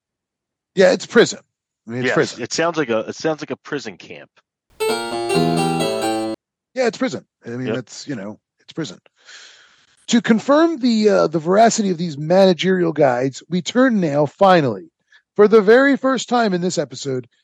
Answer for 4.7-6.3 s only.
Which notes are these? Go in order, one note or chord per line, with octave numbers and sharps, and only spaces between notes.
A4
A#2 A#4
A#2
G4
E2 F4
G3 G4
A2 E5
A2 G5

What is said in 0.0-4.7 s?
yeah, it's prison. I mean, it's yes. prison. It sounds like a it sounds like a prison camp.